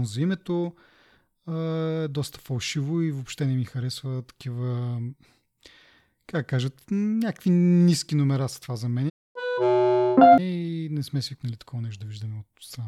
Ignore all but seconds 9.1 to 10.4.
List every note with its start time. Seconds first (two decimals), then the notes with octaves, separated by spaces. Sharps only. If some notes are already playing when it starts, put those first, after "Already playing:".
9.37 B4
9.59 B2
10.17 C4 F5